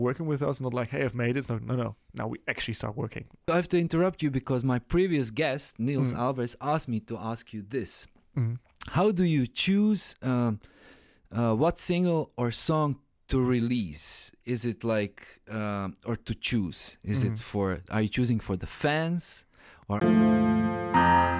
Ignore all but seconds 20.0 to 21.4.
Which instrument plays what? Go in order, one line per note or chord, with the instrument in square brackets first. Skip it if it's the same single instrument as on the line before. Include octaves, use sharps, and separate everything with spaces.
[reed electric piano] D#2 G#2 A3 [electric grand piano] F3
[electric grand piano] F2 [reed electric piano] A#5 D#6 G6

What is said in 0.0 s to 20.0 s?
working with us, not like, hey, I've made it. No, no, no. Now we actually start working. I have to interrupt you because my previous guest, Niels Mm. Albers, asked me to ask you this. Mhm. How do you choose um, uh, what single or song to release? Is it like, um, or to choose? Is Mhm. it for, are you choosing for the fans? Or